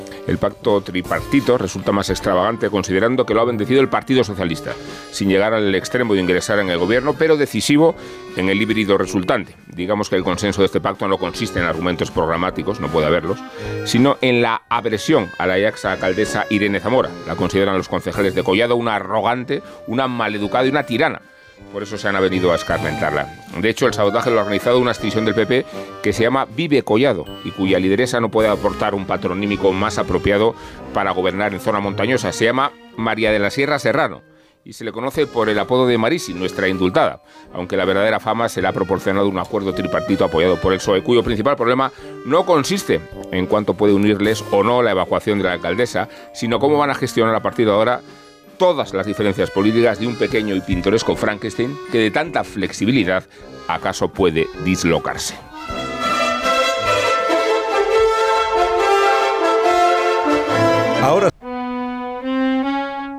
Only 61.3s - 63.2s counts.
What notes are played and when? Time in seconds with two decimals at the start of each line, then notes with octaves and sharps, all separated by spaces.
61.42 B3
62.23 C4
62.64 C#4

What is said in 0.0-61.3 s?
El pacto tripartito resulta más extravagante considerando que lo ha bendecido el Partido Socialista, sin llegar al extremo de ingresar en el gobierno, pero decisivo en el híbrido resultante. Digamos que el consenso de este pacto no consiste en argumentos programáticos, no puede haberlos, sino en la aversión a la ex alcaldesa Irene Zamora. La consideran los concejales de Collado una arrogante, una maleducada y una tirana. Por eso se han venido a escarmentarla. De hecho, el sabotaje lo ha organizado una extinción del PP que se llama Vive Collado y cuya lideresa no puede aportar un patronímico más apropiado para gobernar en zona montañosa. Se llama María de la Sierra Serrano y se le conoce por el apodo de Marisi, nuestra indultada, aunque la verdadera fama se le ha proporcionado un acuerdo tripartito apoyado por el PSOE, cuyo principal problema no consiste en cuánto puede unirles o no la evacuación de la alcaldesa, sino cómo van a gestionar a partir de ahora todas las diferencias políticas de un pequeño y pintoresco Frankenstein que de tanta flexibilidad acaso puede dislocarse. Ahora